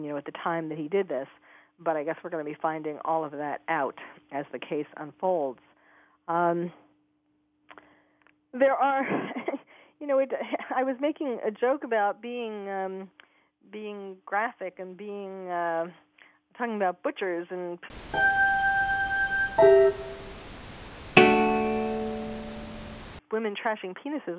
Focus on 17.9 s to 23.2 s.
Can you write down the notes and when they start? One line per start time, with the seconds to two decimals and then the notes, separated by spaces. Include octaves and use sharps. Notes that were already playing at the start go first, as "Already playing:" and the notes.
18.14 G5 G6
19.58 G4 E5 A#5
21.17 A3 D4 F#4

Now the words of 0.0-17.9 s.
you know, at the time that he did this, but I guess we're going to be finding all of that out as the case unfolds. Um, there are, you know, it, I was making a joke about being um, being graphic and being uh, talking about butchers and